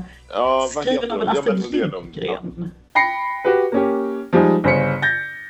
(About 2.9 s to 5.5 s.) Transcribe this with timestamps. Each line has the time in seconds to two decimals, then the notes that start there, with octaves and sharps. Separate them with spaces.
2.95 G5 B5 A#6 C7 C#7
3.44 F#4 G4 B4
3.72 A#3 C#4 G4
4.33 F3 G3 G#3 D#4
4.64 G1 C#3 C#4 C5 B6 C#7
5.02 G6 A6 A#6